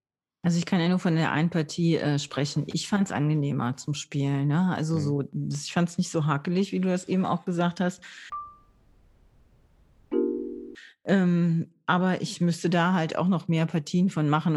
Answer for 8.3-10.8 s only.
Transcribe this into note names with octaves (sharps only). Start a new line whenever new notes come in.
D6
B3 D4 D#4 F4 G4 A#4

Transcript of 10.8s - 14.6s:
Ähm, aber ich müsste da halt auch noch mehr Partien von machen.